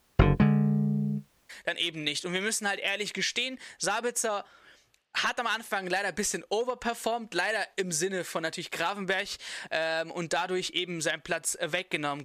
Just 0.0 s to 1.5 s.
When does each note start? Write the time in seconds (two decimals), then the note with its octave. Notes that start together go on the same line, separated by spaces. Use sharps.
0.19 F#1 D3
0.40 D3 G#3